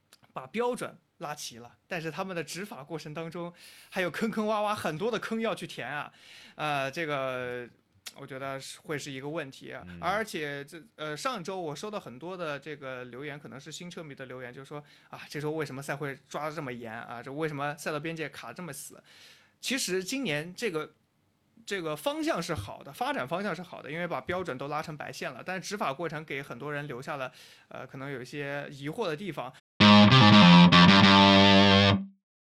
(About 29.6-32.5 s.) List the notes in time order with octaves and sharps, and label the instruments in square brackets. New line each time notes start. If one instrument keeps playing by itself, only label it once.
[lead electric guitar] G#2
C3
G#2
G#2
F2
F2
G2
G2